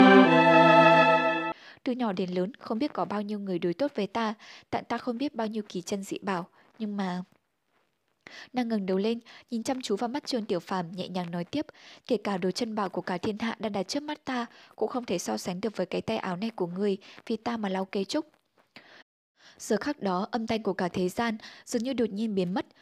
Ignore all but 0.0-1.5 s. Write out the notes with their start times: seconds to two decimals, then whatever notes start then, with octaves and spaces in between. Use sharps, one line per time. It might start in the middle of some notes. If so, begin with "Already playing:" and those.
Already playing: G3 C4 D5 G5
0.27 E3 C4 E5 A5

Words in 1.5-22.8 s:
Từ nhỏ đến lớn không biết có bao nhiêu người đối tốt với ta, tặng ta không biết bao nhiêu kỳ chân dị bảo, nhưng mà... Nàng ngẩng đầu lên, nhìn chăm chú vào mắt Trương Tiểu Phàm nhẹ nhàng nói tiếp, kể cả đồ chân bảo của cả thiên hạ đang đặt trước mắt ta, cũng không thể so sánh được với cái tay áo này của người, vì ta mà lau kế trúc. Giờ khắc đó âm thanh của cả thế gian dường như đột nhiên biến mất,